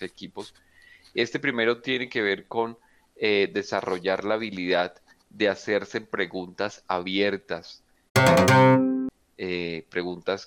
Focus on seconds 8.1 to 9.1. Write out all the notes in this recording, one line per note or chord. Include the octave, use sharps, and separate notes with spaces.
C3
E2
F#2
C3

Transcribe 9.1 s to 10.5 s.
eh, preguntas